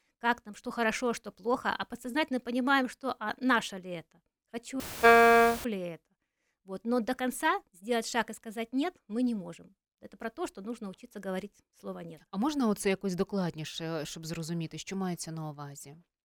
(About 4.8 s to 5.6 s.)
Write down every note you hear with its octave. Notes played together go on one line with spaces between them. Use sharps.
A#3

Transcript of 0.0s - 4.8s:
как нам, что хорошо, что плохо, а подсознательно понимаем, что а наше ли это, хочу